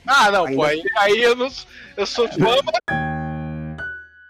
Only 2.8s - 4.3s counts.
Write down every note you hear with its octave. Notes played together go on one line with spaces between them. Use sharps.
D#2 G5 G#6
F#6